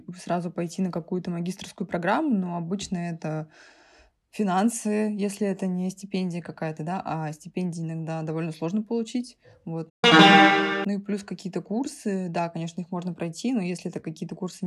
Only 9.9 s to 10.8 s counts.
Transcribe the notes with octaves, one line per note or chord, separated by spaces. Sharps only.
A#3
D#3
G3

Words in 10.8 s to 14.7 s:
Ну и плюс какие-то курсы, да, конечно, их можно пройти, но если это какие-то курсы